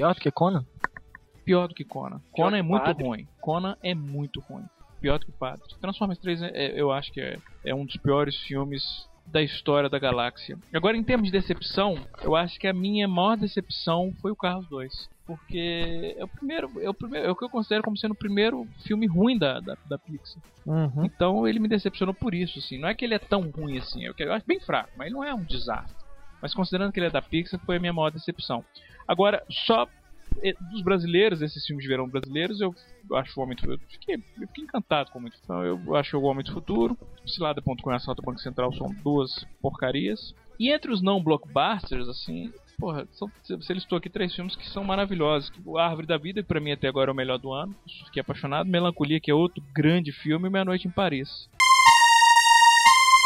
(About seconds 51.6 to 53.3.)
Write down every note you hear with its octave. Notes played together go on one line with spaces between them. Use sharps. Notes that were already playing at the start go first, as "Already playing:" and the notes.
Already playing: C6
A#5
A#5
C6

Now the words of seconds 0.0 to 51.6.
Pior do que Conan? Pior do que Conan. Pior Conan é muito Padre. ruim. Conan é muito ruim. Pior do que Padre. Transformers 3 é- é- eu acho que é, é um dos piores filmes da história da galáxia. Agora, em termos de decepção, eu acho que a minha maior decepção foi o Carros 2. Porque é o primeiro, é o primeiro, é o que eu considero como sendo o primeiro filme ruim da, da, da Pixar. Uhum. Então ele me decepcionou por isso, assim. Não é que ele é tão ruim assim, eu que- eu acho bem fraco, mas ele não é um desastre. Mas considerando que ele é da Pixar, foi a minha maior decepção. Agora, só dos brasileiros, esses filmes de verão brasileiros, eu, acho o Homem do Futuro. Fiquei, eu fiquei encantado com o Homem do Futuro. Eu acho o Homem do Futuro, Cilada.com e Assalto Banco Central são duas porcarias. E entre os não blockbusters, assim, porra, são, você listou aqui três filmes que são maravilhosos. O Árvore da Vida, que pra mim até agora é o melhor do ano. Fiquei apaixonado. Melancolia, que é outro grande filme, e Meia Noite em Paris.